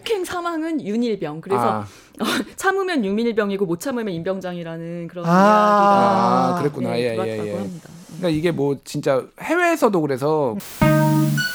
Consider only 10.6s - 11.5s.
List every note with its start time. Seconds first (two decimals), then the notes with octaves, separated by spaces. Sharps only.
10.81 D3 G3 A3 D#4
11.37 F#6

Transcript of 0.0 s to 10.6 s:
폭행 사망은 윤일병. 그래서 아. 어, 참으면 윤일병이고 못 참으면 임병장이라는 그런 아. 아, 이야기가 그랬구나. 네, 예, 예, 예. 합니다. 그러니까 이게 뭐 진짜 해외에서도 그래서 음.